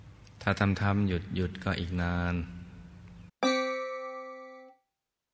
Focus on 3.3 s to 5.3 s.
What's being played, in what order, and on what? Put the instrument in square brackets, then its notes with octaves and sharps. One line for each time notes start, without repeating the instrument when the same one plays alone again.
[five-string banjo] C4 [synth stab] D6 B6 C#7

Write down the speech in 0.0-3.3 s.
ถ้าทำทำหยุดหยุดก็อีกนาน